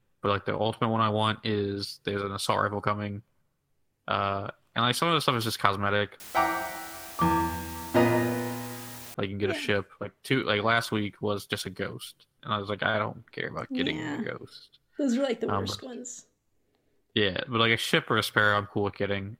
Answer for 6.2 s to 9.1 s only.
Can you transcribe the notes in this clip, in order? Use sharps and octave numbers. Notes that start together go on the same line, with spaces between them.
E5 F#5 G5 A#5 D6
E2 D6
A#2 B3 F4 D#5 A#5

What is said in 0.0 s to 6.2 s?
But like the ultimate one I want is there's an assault rifle coming. Uh, and like some of the stuff is just cosmetic.